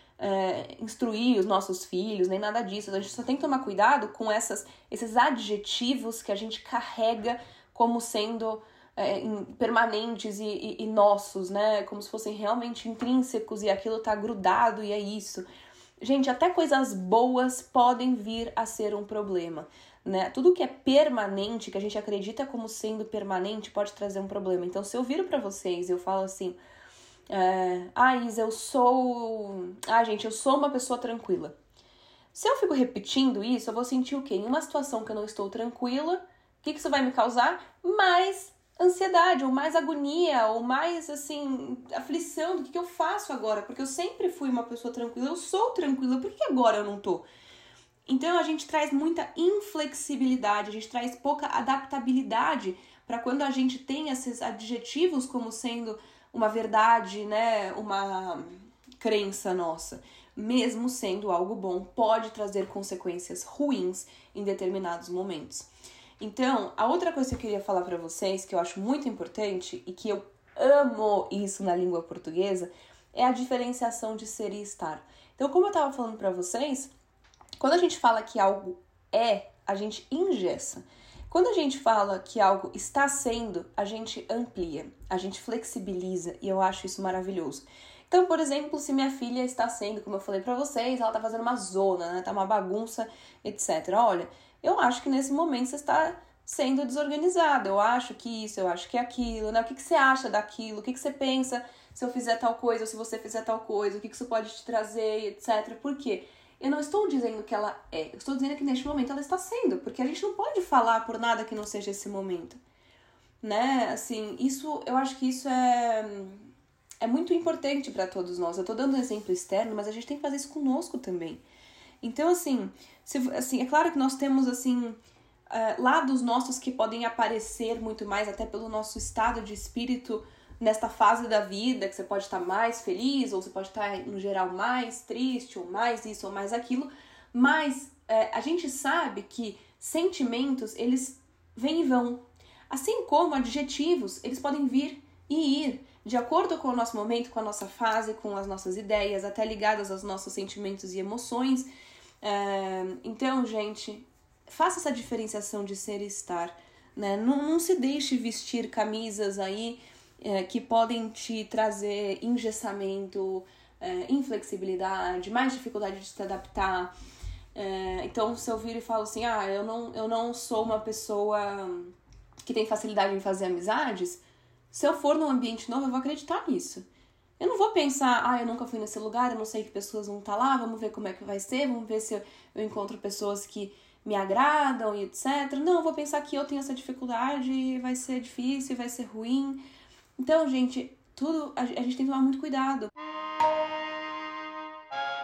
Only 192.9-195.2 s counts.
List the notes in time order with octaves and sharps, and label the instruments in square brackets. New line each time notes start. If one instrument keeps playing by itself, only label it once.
[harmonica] D#4 C6
[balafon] D#5 A#5
[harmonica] C#5 F5 G#5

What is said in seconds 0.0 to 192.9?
é, instruir os nossos filhos, nem nada disso. A gente só tem que tomar cuidado com essas, esses adjetivos que a gente carrega como sendo é, permanentes e, e, e, nossos, né? Como se fossem realmente intrínsecos e aquilo tá grudado e é isso. Gente, até coisas boas podem vir a ser um problema né? Tudo que é permanente, que a gente acredita como sendo permanente, pode trazer um problema. Então, se eu viro para vocês e eu falo assim, é, ah, Isa, eu sou. Ah, gente, eu sou uma pessoa tranquila. Se eu fico repetindo isso, eu vou sentir o quê? Em uma situação que eu não estou tranquila, o que, que isso vai me causar? Mais ansiedade, ou mais agonia, ou mais assim, aflição do que, que eu faço agora, porque eu sempre fui uma pessoa tranquila, eu sou tranquila, por que agora eu não tô? Então a gente traz muita inflexibilidade, a gente traz pouca adaptabilidade para quando a gente tem esses adjetivos como sendo uma verdade, né, uma crença nossa, mesmo sendo algo bom, pode trazer consequências ruins em determinados momentos. Então, a outra coisa que eu queria falar para vocês, que eu acho muito importante e que eu amo isso na língua portuguesa, é a diferenciação de ser e estar. Então, como eu estava falando para vocês, quando a gente fala que algo é, a gente ingessa. Quando a gente fala que algo está sendo, a gente amplia, a gente flexibiliza e eu acho isso maravilhoso. Então, por exemplo, se minha filha está sendo, como eu falei para vocês, ela está fazendo uma zona, né? Tá uma bagunça, etc. Olha, eu acho que nesse momento você está sendo desorganizada. Eu acho que isso, eu acho que é aquilo, né? O que, que você acha daquilo? O que, que você pensa se eu fizer tal coisa ou se você fizer tal coisa? O que, que isso pode te trazer, etc. Por quê? Eu não estou dizendo que ela é, eu estou dizendo que neste momento ela está sendo, porque a gente não pode falar por nada que não seja esse momento. Né? Assim, isso, eu acho que isso é é muito importante para todos nós. Eu estou dando um exemplo externo, mas a gente tem que fazer isso conosco também. Então, assim, se, assim é claro que nós temos assim uh, lados nossos que podem aparecer muito mais, até pelo nosso estado de espírito nesta fase da vida, que você pode estar mais feliz, ou você pode estar, no geral, mais triste, ou mais isso, ou mais aquilo, mas é, a gente sabe que sentimentos, eles vêm e vão. Assim como adjetivos, eles podem vir e ir de acordo com o nosso momento, com a nossa fase, com as nossas ideias, até ligadas aos nossos sentimentos e emoções. É, então, gente, faça essa diferenciação de ser e estar. Né? Não, não se deixe vestir camisas aí é, que podem te trazer engessamento, é, inflexibilidade, mais dificuldade de se adaptar. Então, se eu vir e falo assim, ah, eu não, eu não sou uma pessoa que tem facilidade em fazer amizades, se eu for num ambiente novo, eu vou acreditar nisso. Eu não vou pensar, ah, eu nunca fui nesse lugar, eu não sei que pessoas vão estar lá, vamos ver como é que vai ser, vamos ver se eu, eu encontro pessoas que me agradam e etc. Não, eu vou pensar que eu tenho essa dificuldade, vai ser difícil, vai ser ruim. Então, gente, tudo a, gente tem que tomar muito cuidado.